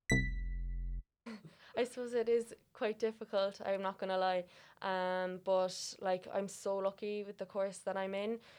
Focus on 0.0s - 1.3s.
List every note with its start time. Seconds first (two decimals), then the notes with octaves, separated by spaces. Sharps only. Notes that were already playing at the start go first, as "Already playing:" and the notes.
0.10 F1 C2 B6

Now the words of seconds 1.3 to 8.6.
I suppose it is quite difficult. I'm not gonna lie, um, but like I'm so lucky with the course that I'm in.